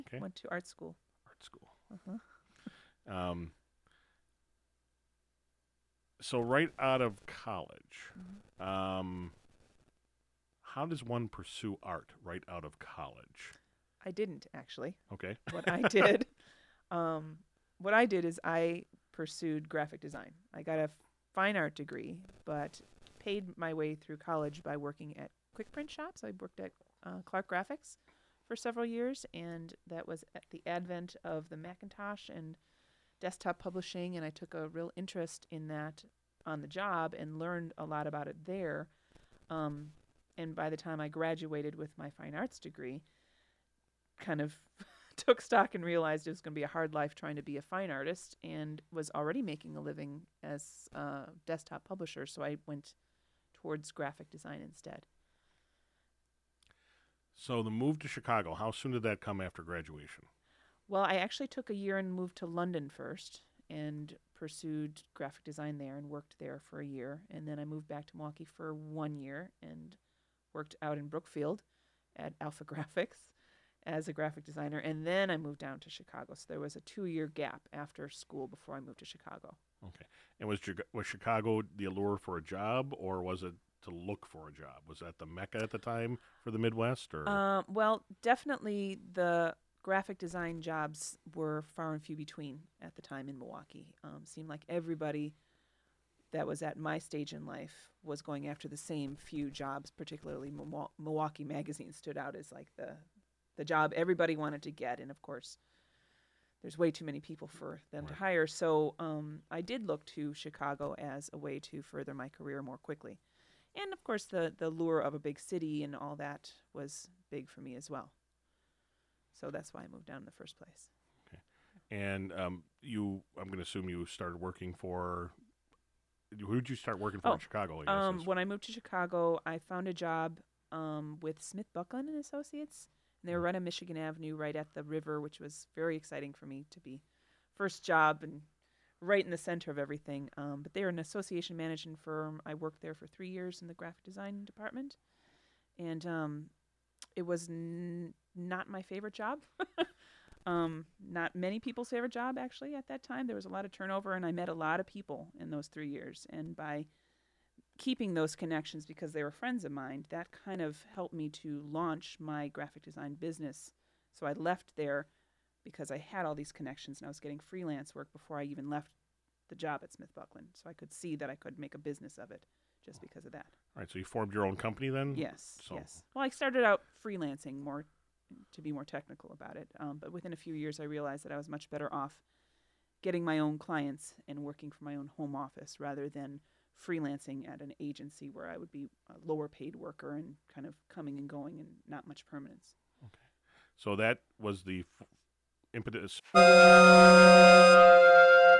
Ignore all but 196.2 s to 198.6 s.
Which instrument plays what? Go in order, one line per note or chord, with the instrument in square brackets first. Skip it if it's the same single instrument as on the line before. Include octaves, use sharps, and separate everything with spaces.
[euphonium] F#3 [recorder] C5 [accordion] F5 [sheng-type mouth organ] D#6